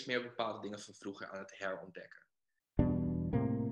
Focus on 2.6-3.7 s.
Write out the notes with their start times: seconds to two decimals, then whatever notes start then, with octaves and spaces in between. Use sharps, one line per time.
2.79 E2 B2 G3 D4
3.33 A2 C3 A#3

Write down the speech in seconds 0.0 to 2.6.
meer bepaalde dingen van vroeger aan het herontdekken.